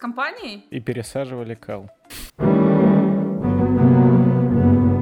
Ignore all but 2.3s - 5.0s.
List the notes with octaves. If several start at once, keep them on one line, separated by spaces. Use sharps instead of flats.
D#3 E3 G3 A3 C#4
G1 F#3 B3
C3 F#3 A#3 B3
F#1 G2 B3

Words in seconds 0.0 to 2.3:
компанией. И пересаживали кал.